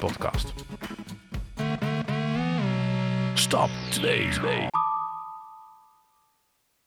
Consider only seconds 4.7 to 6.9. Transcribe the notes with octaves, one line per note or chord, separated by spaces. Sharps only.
A5 B5 D6 D#6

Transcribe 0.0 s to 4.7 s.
podcast. Stap 2.